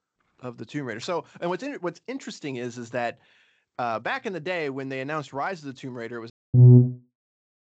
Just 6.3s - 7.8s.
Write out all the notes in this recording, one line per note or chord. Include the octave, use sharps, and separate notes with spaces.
B2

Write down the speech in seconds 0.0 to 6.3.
of the Tomb Raider. So, and what's in, what's interesting is is that uh, back in the day when they announced Rise of the Tomb Raider, it was